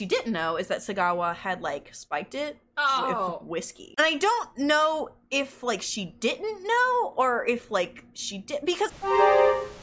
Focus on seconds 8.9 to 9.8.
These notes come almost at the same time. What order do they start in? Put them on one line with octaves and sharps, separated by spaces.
G4 A#5 C5 G#4 D5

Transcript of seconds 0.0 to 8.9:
didn't know is that Sagawa had like spiked it Oh. with whiskey. And I don't know if like she didn't know or if like she did because